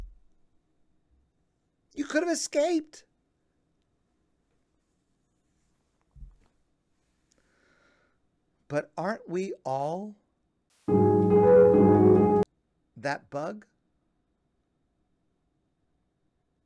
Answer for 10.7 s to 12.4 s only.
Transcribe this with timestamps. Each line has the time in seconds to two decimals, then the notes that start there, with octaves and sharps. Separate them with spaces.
10.88 G#2 F#3 G#4
11.30 G#4
11.43 B4
11.53 G#4
11.73 G#2 F#3 G#4
11.94 F#4
12.15 G#4